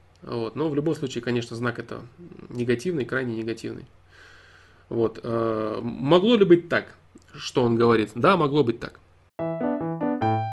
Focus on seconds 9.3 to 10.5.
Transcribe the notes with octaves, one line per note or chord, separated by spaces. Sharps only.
E3 E5
B3 D4
E3
B3 D4
A2 G5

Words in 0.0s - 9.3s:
Вот. Но в любом случае, конечно, знак это негативный, крайне негативный. Вот. Э, могло ли быть так, что он говорит? Да, могло быть так.